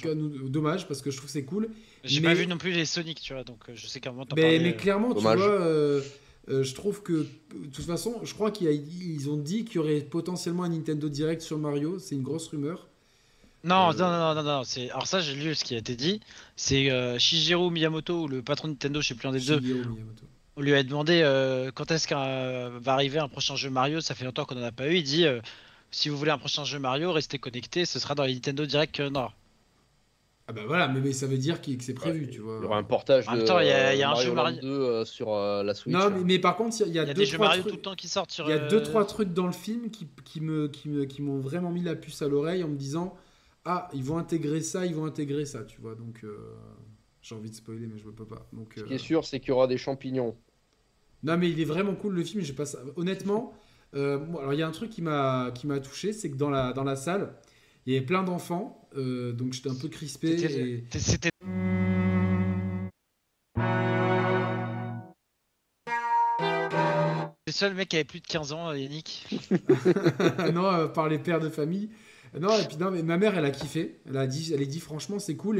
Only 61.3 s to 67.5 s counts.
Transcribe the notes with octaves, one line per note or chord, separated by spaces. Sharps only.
G2 F#3
A#2 E3 F#3 F#5
A#3
E3 B3 G4
D#2 A#2 F3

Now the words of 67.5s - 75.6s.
le- seul mec qui avait plus de 15 ans, Yannick. non, euh, par les pères de famille. Non, et puis non, mais ma mère, elle a kiffé. Elle a dit, elle a dit franchement, c'est cool.